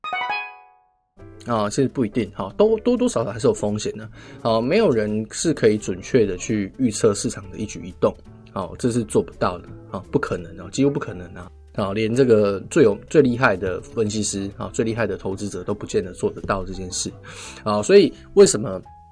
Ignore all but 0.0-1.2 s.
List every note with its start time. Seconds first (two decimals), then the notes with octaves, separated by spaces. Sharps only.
0.04 D#6
0.13 F#5
0.21 B5
0.30 G#5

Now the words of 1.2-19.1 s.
啊，其实不一定哈，都多多少少还是有风险的。啊，没有人是可以准确的去预测市场的一举一动，哦，这是做不到的啊，不可能啊，几乎不可能啊。啊，连这个最有最厉害的分析师啊，最厉害的投资者都不见得做得到这件事啊，所以为什么